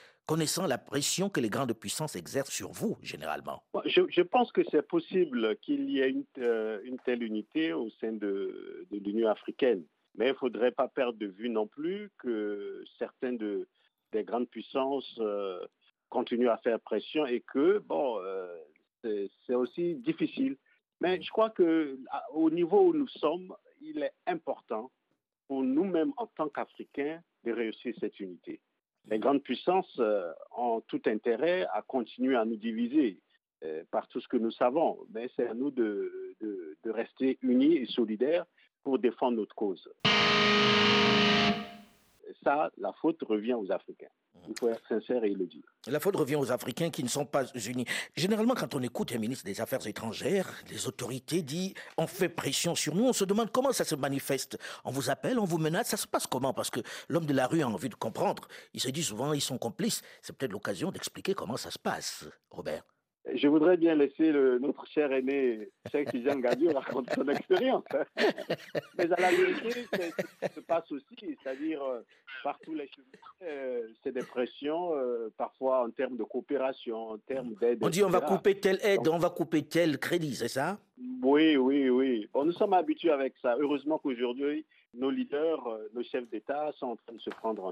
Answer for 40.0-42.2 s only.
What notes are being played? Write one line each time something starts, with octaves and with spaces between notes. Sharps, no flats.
G#3 A#3